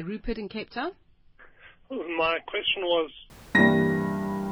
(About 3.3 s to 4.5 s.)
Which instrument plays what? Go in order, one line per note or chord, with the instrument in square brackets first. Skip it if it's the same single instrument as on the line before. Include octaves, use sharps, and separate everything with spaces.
[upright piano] G2 E3 G3 A#3 A#6